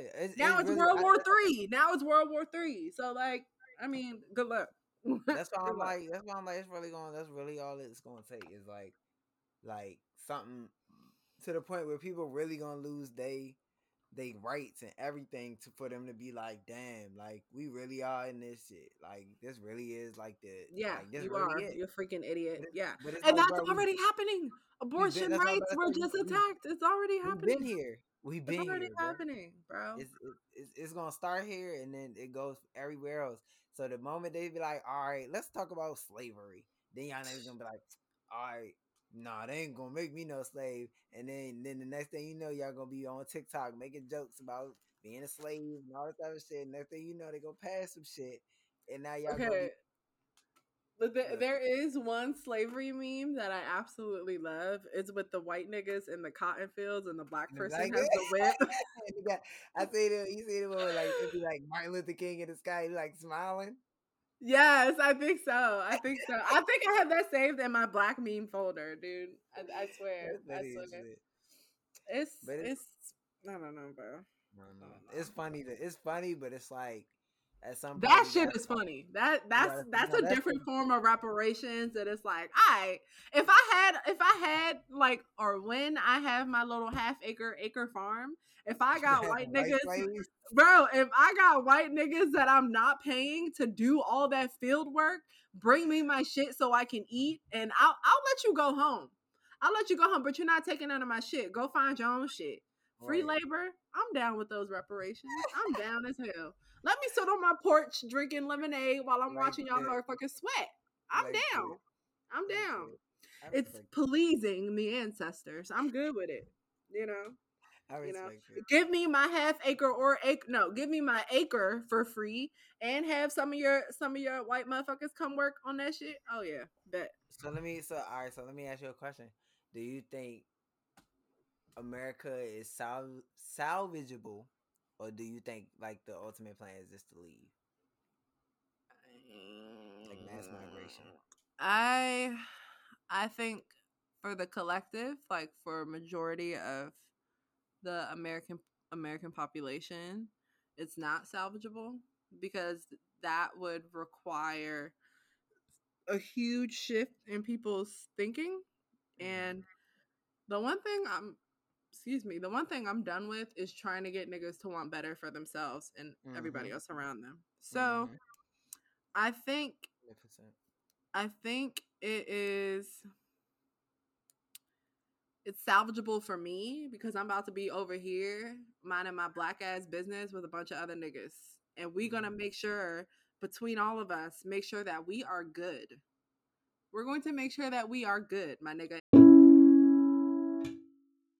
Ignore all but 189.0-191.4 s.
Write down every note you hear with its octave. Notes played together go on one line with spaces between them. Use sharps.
C#4 E4